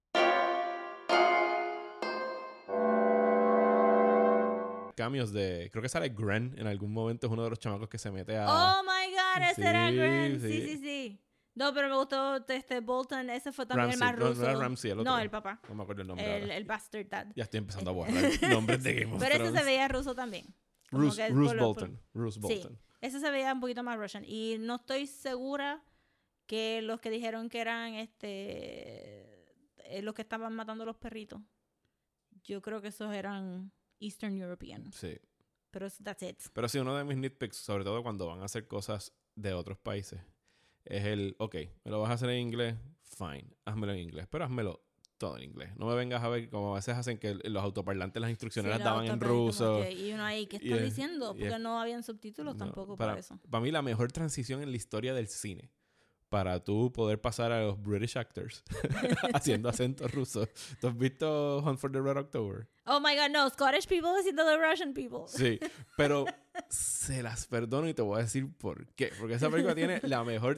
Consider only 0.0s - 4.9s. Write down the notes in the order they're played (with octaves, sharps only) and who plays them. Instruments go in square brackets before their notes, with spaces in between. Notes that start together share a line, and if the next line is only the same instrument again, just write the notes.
[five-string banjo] F4 G4 B4 C#5 G5
F4 G#4 C#5 F5 F#5
C5
[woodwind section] G2 A3 F#4 C5 E5